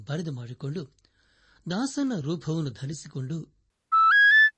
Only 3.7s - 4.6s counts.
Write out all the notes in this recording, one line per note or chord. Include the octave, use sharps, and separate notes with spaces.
E6
G#6
A6